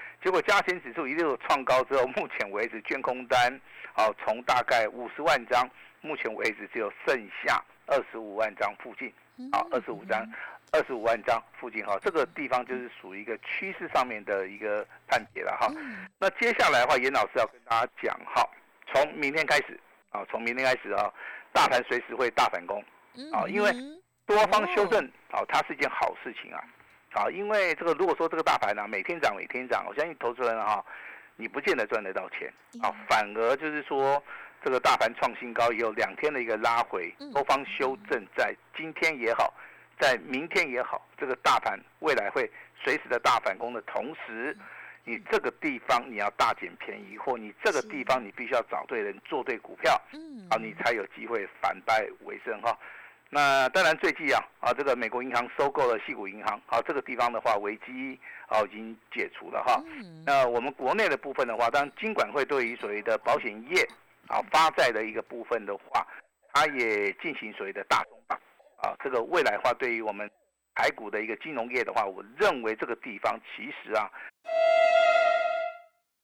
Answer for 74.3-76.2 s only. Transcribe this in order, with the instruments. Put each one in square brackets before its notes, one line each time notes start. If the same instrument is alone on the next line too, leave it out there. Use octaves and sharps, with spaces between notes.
[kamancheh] E5 F5